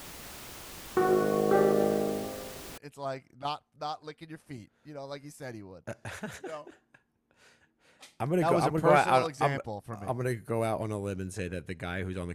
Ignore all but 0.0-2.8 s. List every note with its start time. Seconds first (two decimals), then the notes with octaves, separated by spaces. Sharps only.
0.97 G#1 F#4
1.51 G4 D5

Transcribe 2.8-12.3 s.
It's like not not licking your feet. You know, like he said he would. you know? I'm gonna That go. was a I'm gonna go out- personal I'm- example for me. I'm gonna go out on a limb and say that the guy who's on the